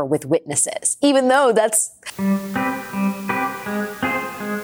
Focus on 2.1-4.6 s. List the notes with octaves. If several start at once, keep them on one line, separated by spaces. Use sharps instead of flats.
G3
C4 G4 B4
G3
C4 G4 B4
G#3
C4 F4 G#4 C5
G#3